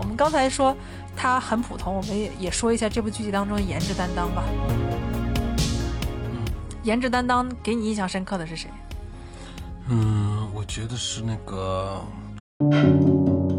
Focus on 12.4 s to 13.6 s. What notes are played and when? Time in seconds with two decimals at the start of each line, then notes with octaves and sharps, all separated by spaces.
12.60 D3
12.83 F#2
13.05 F#2
13.27 F#2